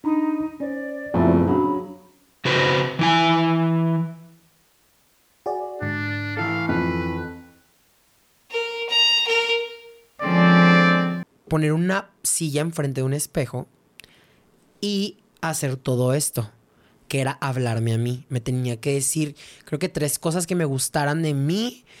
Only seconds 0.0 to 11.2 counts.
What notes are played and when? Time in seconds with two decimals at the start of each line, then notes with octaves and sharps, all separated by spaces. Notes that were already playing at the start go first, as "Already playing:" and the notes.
0.04 D4 D#4 A#5 B5
0.60 C#4 C5 D5
1.14 F#1 F2 A#2 F3 A3 B3 E4
1.47 C#3 F#3 D4 B5
2.45 C#3 F#4 B4 C5
2.99 E3 E4 G#5
5.46 F#4 G#4 D5
5.82 G#2 D3 D4
6.37 E3 E4 A4 F5
6.69 F2 B4
8.51 A#4
8.89 A#5
9.27 A#4
10.22 D3 F3 G#3 C4 C#4 D5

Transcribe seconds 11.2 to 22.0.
poner una silla enfrente de un espejo y hacer todo esto, que era hablarme a mí. Me tenía que decir, creo que tres cosas que me gustaran de mí,